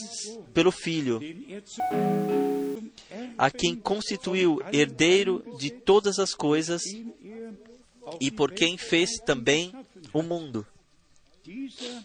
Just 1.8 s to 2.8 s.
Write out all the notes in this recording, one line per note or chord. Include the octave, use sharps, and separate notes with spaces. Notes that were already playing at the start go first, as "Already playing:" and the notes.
Already playing: F#5
E3 G3 B3 D#4 G#4
C#4 F4 G#4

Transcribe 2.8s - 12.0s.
a quem constituiu herdeiro de todas as coisas e por quem fez também o mundo